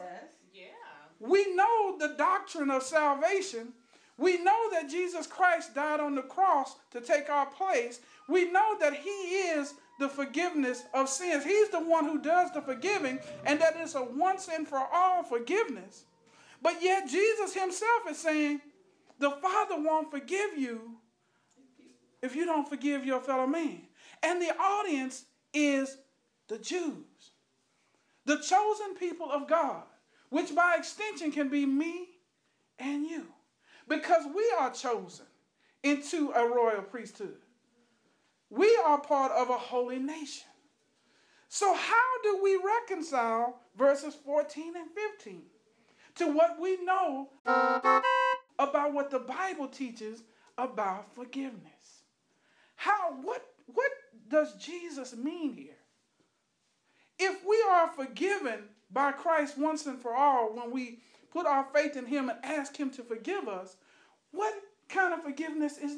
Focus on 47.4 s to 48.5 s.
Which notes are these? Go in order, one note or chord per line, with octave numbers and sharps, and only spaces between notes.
B3 C4 A#4
C4 F#4 A4
C5 B5